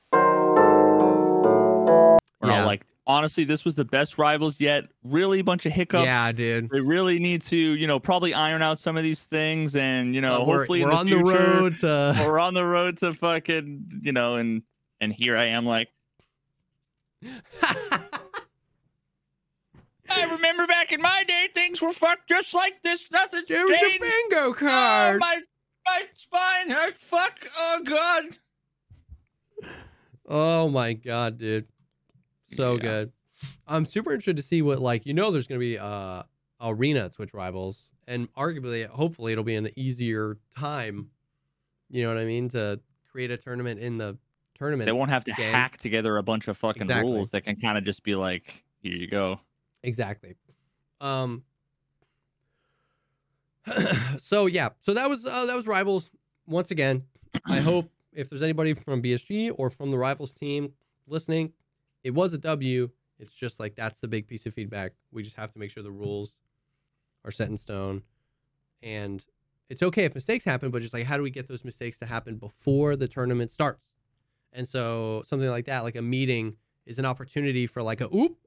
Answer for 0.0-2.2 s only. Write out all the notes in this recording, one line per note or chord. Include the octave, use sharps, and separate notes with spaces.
D#3 F#3 C5
G#2 A4
F#3
A2
E3